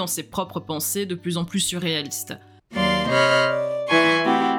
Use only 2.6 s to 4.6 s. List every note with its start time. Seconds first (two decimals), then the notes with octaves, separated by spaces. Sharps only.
2.73 D#2 F#3 A#3 D5 F5 C6
3.08 C3 C5 C#5 D#5 B5 F6
3.48 D5
3.88 E3 E4 B4 G#5 C6 C#6
4.24 A3 C4 E4 F#4 G4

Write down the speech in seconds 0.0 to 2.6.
dans ses propres pensées de plus en plus surréalistes.